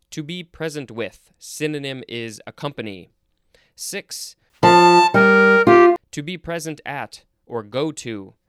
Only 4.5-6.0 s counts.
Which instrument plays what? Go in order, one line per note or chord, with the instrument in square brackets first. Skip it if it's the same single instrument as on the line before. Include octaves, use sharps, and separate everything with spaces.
[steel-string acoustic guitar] F3 [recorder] A5
[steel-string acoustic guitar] G3 [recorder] A#4
[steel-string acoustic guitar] F4 [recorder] G4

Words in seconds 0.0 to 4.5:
To be present with. Synonym is accompany. 6.